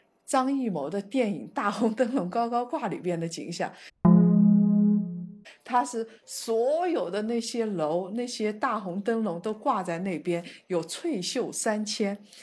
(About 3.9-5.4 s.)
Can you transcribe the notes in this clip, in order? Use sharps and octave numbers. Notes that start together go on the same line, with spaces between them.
F3 G#3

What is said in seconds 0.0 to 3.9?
张艺谋的电影《大红灯笼高高挂》里边的景象。